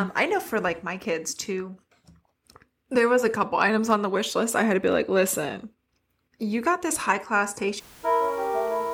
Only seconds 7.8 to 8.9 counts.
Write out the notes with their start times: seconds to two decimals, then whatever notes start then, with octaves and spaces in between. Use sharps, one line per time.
8.04 E4 A#4
8.20 C#4
8.37 G4
8.53 A3
8.70 E4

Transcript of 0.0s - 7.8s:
Um, I know for like my kids too, there was a couple items on the wish list I had to be like, listen, you got this high class taste.